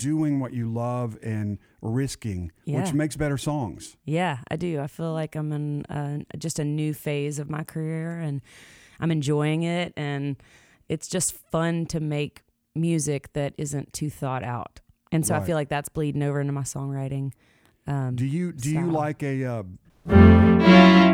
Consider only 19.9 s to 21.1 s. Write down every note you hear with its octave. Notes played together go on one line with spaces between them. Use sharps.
F2 G3 A3
F#3 C#4 E4 F4